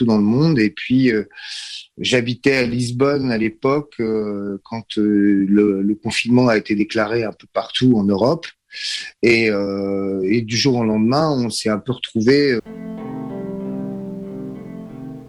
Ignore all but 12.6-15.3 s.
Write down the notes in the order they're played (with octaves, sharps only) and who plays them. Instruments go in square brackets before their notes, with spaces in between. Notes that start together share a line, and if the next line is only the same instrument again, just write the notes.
[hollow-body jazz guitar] F2 A3
C3 D#3 A3
F2 G3
C3 D#3
F2
C3 D#3
F2 A3
C3 D#3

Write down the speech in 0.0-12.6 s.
dans le monde. Et puis, j'habitais à Lisbonne à l'époque quand le, confinement a été déclaré un peu partout en Europe. Et, euh, et, du jour au lendemain, on s'est un peu retrouvé